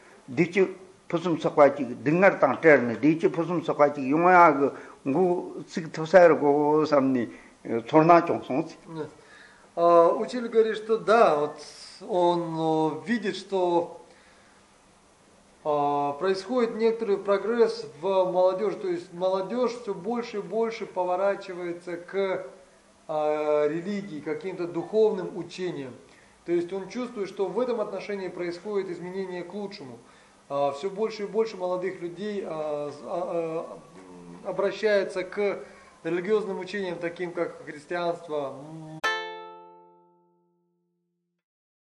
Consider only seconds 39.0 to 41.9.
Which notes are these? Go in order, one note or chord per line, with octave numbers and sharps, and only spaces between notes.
F3 A4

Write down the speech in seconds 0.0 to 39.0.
di chi pusum sakwa chi dingar tang ter ne di chi pusum sakwa chi yong ya ngu sik thosa ro go samni chorna chong song а учитель говорит, что да, вот он видит, что происходит некоторый прогресс в молодежи, то есть молодежь все больше и больше поворачивается к э, религии, каким-то духовным учениям. То есть он чувствует, что в этом отношении происходит изменение к лучшему. все больше и больше молодых людей а, а, а, обращается к религиозным учениям, таким как христианство,